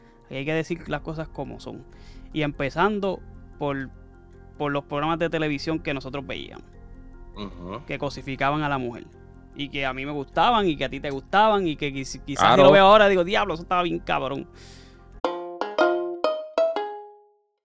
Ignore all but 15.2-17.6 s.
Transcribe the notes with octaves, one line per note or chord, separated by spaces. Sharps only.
F3
G#3
F3 F4 D#5
D#5
E5
G#4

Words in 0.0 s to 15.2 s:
Aquí hay que decir las cosas como son. Y empezando por, por los programas de televisión que nosotros veíamos, que cosificaban a la mujer. Y que a mí me gustaban y que a ti te gustaban y que quizás yo lo veo ahora digo, diablo, eso estaba bien cabrón.